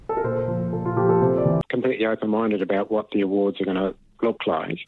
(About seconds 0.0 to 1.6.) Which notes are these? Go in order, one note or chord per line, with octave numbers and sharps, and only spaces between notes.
A4
A#4
A#2 C5
F3
A#2 A4
F4
F3 G4
A4
C3 C5
D5
E3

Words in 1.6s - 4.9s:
completely open minded about what the awards are going to look like.